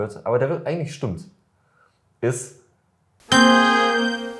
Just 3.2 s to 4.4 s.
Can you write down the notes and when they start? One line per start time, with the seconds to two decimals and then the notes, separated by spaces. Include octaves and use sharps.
3.32 A#3 C4 G#4 G6